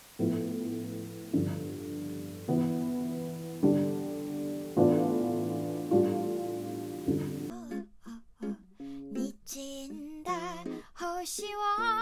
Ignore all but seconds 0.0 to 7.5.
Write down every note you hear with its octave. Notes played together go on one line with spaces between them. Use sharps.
A2 F3 B3 E4
G2 D3 F3
E3 B3 E4
D3 G3 D4
A2 E3 B3 D4 F4
A2 G3 D4 F4
F2 D3 G3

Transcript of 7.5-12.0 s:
う。にじんだ星を